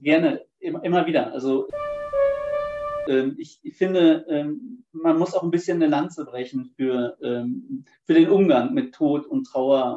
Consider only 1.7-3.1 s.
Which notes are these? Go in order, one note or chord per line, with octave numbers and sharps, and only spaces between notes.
D5
C#5
D5